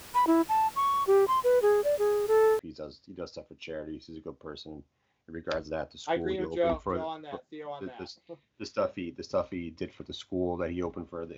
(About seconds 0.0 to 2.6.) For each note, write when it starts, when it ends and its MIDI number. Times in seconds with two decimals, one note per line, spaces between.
0.14 0.25 83
0.27 0.42 64
0.49 0.68 81
0.76 1.04 85
1.07 1.27 67
1.28 1.40 84
1.44 1.61 71
1.62 1.83 68
1.84 1.97 74
1.99 2.26 68
2.28 2.54 69